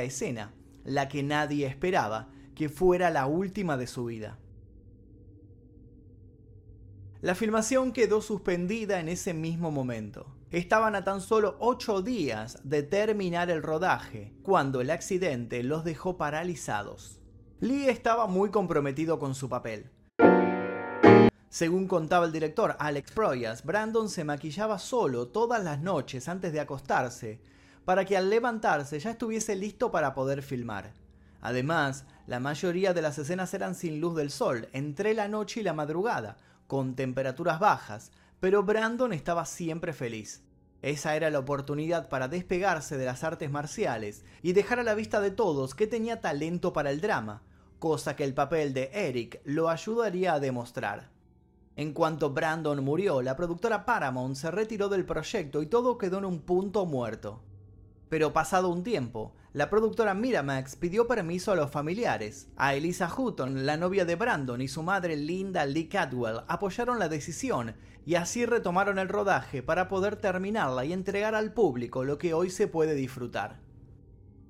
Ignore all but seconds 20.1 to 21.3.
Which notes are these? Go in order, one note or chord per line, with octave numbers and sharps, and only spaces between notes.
F#3 B3 D4 F4 A#4
A#2 G3 A#3 D#4 G#4